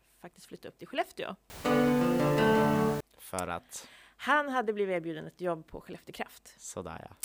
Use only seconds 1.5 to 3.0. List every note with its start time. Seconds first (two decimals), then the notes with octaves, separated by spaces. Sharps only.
1.65 D3 B3
1.83 D3
2.01 F3
2.20 D3
2.37 F#2 A3
2.55 D3
2.73 F#2